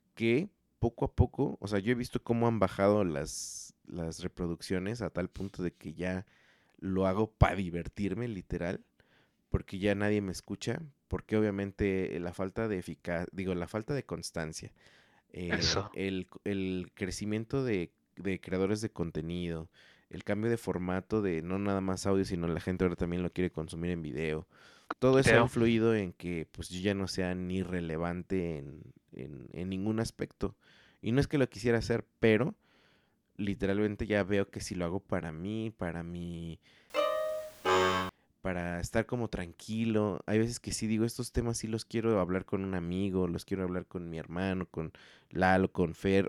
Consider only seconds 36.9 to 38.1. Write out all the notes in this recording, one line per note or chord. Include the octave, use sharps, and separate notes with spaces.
C5 D5 D#5
F#2 A3 G#4